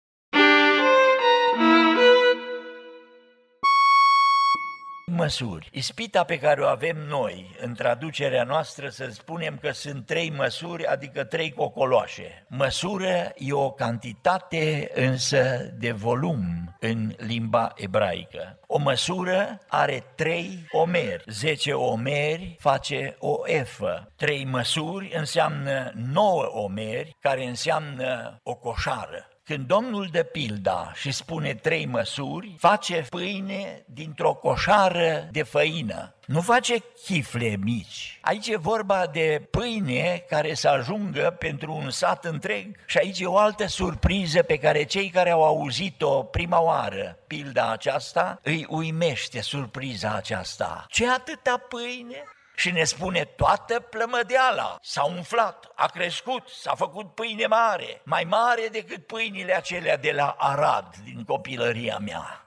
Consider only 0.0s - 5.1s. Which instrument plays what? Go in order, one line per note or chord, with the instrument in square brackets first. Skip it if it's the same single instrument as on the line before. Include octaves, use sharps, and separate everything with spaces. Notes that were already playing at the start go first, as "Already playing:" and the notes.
[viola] D4 G4
C5
B4 A#5
A#3 E4
B4
[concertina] C#6